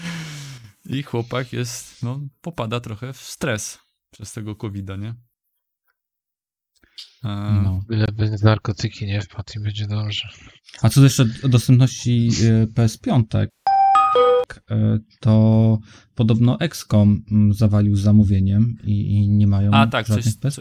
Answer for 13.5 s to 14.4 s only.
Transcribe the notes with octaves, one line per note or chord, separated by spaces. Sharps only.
G5
D#6
B4